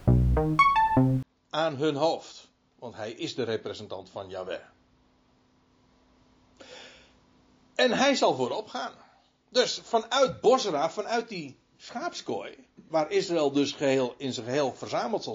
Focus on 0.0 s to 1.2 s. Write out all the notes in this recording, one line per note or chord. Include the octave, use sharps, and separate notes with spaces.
B1
D#3
C#6
A5
C3